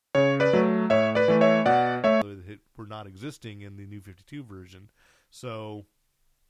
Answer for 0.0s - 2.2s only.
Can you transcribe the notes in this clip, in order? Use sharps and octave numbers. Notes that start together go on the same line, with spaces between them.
C#3 C#5
B4 D5
F#3 A3
A2 C#5 E5
B4 D5
E3 A3
C#5 E5
B2 D5 F#5
A3 C#5 E5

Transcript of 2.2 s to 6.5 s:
the way that hit, were not existing in the new 52 version. So